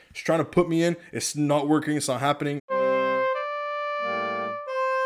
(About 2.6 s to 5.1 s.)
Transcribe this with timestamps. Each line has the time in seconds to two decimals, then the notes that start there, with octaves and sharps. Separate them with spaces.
2.71 C3 G3 C4 C5
3.36 D5
4.02 A2 G3 A#3
4.67 C5